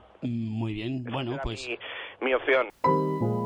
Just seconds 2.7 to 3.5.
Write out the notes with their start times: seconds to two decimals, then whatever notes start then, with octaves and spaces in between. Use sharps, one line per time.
2.84 D#3 G3 C4 B5
3.20 A#2 F3 G#3